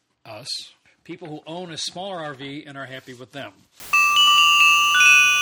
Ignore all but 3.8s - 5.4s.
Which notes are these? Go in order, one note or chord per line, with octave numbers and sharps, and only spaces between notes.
D6 E7
F#7
D6
F7
D6 E7
F#6
D#7
E7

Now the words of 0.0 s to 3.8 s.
us. People who own a smaller RV and are happy with them.